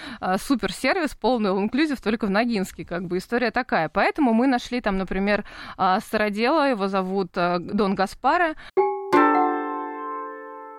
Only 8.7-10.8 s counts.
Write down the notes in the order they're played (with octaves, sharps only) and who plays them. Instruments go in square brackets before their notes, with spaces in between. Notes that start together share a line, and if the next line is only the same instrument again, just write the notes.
[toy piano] G4 G5 G#5
[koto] D4 G4 [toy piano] F4 A5 A#5 [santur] A4 C5
[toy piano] F#5